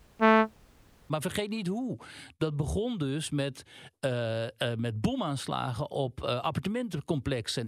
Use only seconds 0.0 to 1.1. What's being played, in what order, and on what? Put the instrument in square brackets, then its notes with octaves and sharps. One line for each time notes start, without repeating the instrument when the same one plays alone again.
[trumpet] A3